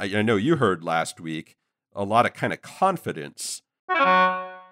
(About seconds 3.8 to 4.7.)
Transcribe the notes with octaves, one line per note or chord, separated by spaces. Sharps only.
F#4
E4
C#4
F#3